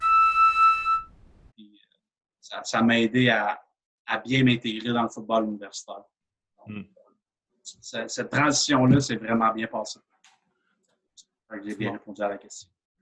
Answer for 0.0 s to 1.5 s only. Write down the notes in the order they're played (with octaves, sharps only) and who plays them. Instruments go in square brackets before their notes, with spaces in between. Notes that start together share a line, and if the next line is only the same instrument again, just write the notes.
[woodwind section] E6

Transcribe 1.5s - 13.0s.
Puis, euh, ça m'a aidé à, à bien m'intégrer dans le football universitaire. Hmm. Cette transition-là, c'est vraiment bien passé. J'ai bien répondu à la question.